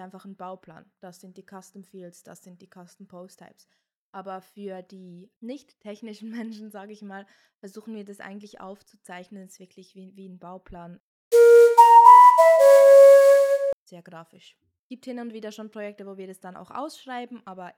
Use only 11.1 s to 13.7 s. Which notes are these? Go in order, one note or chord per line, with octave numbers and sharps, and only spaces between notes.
A#4
A#5
B5
E5
C#5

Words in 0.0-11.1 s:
einfach ein Bauplan. Das sind die Custom Fields, das sind die Custom Post Types. Aber für die nicht technischen Menschen, sage ich mal, versuchen wir das eigentlich aufzuzeichnen. Es ist wirklich wie, wie ein Bauplan,